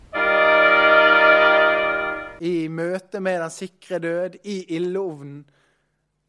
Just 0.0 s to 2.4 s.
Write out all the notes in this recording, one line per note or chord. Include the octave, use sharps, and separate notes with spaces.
G3 D#4 F4 A#4 D5 D#5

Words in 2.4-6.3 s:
I møte med den sikre død, i ildovnen.